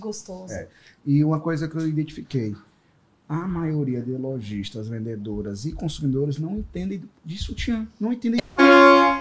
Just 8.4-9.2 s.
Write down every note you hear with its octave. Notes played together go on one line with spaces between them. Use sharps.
C#4 F4